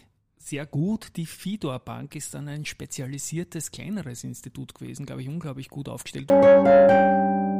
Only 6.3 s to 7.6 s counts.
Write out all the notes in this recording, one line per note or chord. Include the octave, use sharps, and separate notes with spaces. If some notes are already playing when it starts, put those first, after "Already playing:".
Already playing: G2 G3 C#4
C#5
F5
G5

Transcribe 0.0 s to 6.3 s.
sehr gut. Die Fidor Bank ist dann ein spezialisiertes, kleineres Institut gewesen, glaube ich, unglaublich gut aufgestellt.